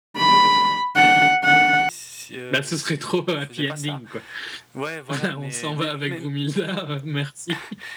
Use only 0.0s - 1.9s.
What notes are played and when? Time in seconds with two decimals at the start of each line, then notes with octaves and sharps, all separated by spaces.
0.17 B5
0.96 F#5
1.45 F#5